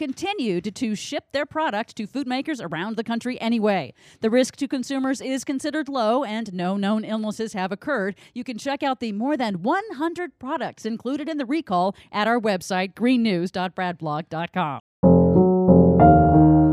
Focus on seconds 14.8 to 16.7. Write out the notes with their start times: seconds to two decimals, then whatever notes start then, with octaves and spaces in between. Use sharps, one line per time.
15.03 F1
15.35 F#3
15.68 F1
16.00 D#2 F5
16.33 D#3